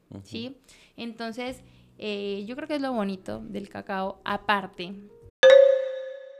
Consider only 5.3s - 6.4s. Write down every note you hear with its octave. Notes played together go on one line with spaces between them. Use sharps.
C5
C#5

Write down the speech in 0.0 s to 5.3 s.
¿sí? Entonces, eh, yo creo que es lo bonito del cacao, aparte